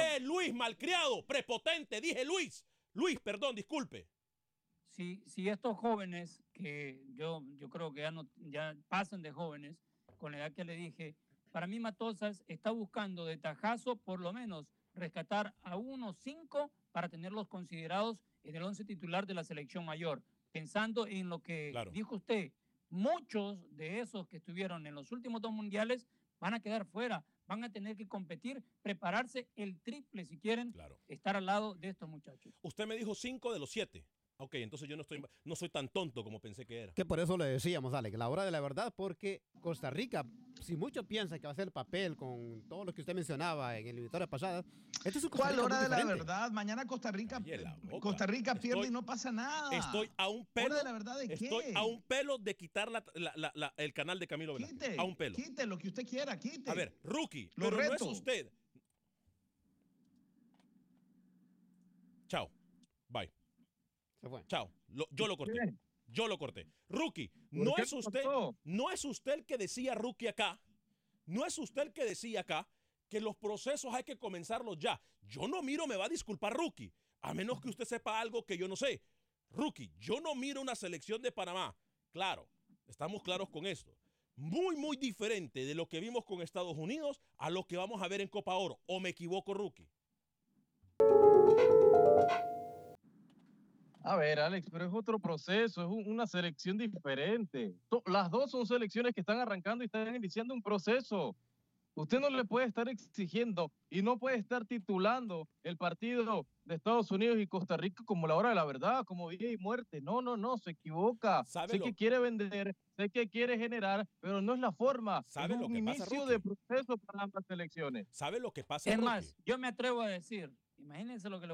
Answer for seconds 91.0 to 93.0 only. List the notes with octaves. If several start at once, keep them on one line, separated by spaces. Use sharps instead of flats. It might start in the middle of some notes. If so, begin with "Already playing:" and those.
Already playing: A4 C#5
G#4
G#4
F#4
A4
B4
A4
G#4
F5
D5
F5